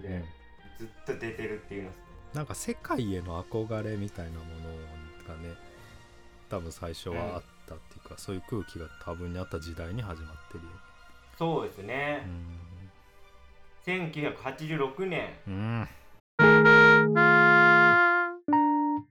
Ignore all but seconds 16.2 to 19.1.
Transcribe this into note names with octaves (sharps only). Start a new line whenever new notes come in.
D#3 A3 G#4 A#4
A#4
F4
D4 A#5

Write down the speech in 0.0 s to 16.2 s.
うんでずっと出てるっていうのは。なんか世界への憧れみたいなものがね多分最初はあったっていうか、そういう空気が多分にあった時代に始まってるよそうですね、1986年うん、うん、